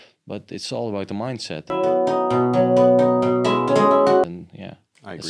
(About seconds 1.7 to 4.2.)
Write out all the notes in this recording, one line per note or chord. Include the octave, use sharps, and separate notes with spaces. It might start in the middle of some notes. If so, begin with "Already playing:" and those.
Already playing: F#3 E4 E5
B3
D#4
B2
F#3
B3
D#4
B2
G#3 E4 E5
C#4
G#3 G#4
E4
F#4